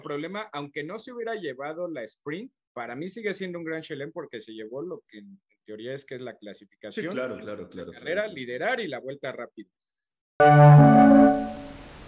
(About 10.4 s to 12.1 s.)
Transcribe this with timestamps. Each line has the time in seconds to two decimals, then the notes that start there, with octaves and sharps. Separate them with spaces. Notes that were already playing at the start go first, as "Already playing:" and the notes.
Already playing: D3 D5 F#5
10.59 A5
10.68 G#5
10.77 A3 C#4 D5 F#5
11.10 C#5
11.17 D5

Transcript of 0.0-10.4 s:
problema, aunque no se hubiera llevado la sprint, para mí sigue siendo un gran chelem porque se llevó lo que en teoría es que es la clasificación. claro, claro, claro. carrera, liderar y la vuelta rápida.